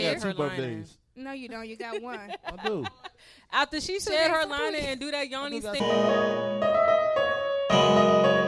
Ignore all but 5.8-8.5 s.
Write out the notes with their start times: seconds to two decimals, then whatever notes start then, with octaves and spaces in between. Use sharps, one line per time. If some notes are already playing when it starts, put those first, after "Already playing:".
Already playing: A#2 G#3 B3 D#4 A#4
5.90 D#5
6.04 D#5
6.09 C#5
6.62 D#5
6.74 E5
6.88 D#5
7.16 C#5
7.70 F#2 C#3 G#3 B3 D#5
7.96 D#5
8.24 C#5